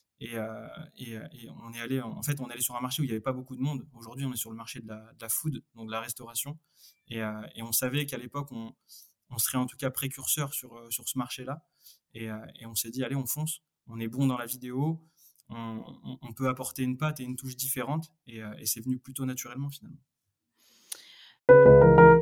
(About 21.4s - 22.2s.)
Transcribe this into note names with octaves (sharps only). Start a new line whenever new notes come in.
C#3 B4
C#2 B4
E3 A#4
E3 A#4